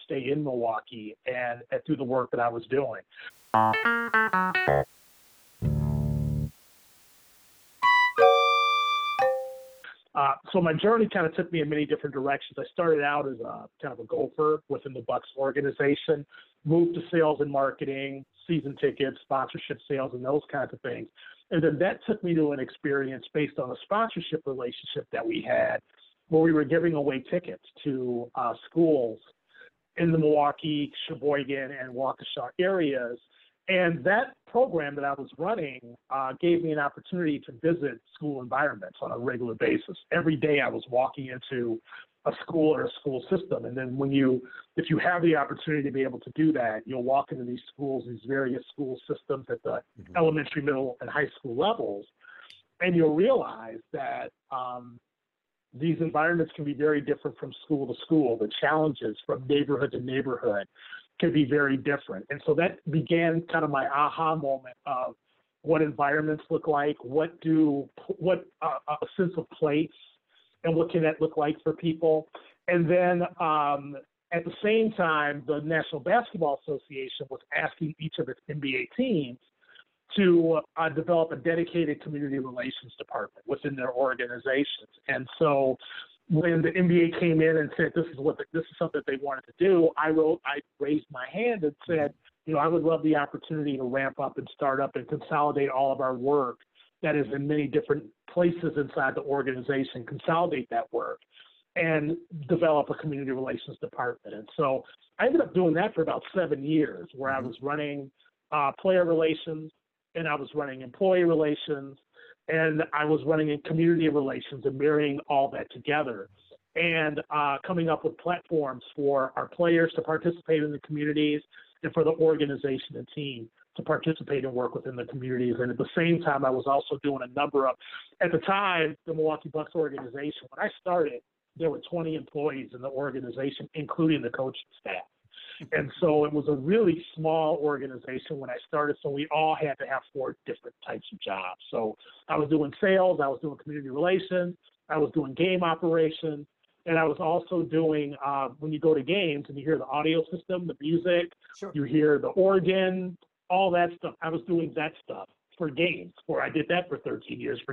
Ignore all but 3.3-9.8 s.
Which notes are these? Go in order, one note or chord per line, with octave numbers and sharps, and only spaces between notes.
A2
A4
A#3
A3
F#3
F#4
C#2
A1 D2
B5 C#6
A#4 C#5 F#5 D6
C5 G5